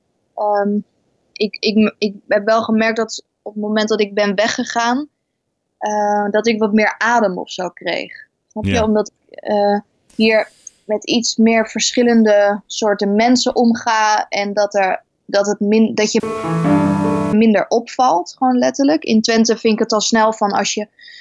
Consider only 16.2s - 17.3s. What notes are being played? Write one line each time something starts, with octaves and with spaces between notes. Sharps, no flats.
A3
E3
G2
G2
A3